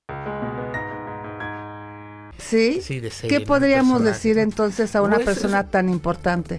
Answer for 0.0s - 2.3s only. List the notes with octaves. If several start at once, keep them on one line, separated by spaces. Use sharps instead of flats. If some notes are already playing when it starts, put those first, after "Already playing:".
C#2
G#3
B2
B3
G#2 A#6
G#2
G#2
G#2
G#2 G#6